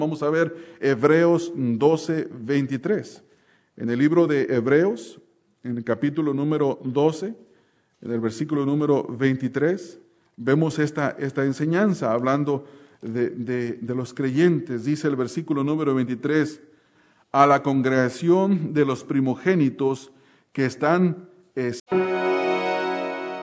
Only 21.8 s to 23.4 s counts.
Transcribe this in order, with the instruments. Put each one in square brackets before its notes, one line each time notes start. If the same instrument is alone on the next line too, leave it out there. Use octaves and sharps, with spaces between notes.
[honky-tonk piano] F#3 [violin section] C#4 E4 A#4 D#5 F#5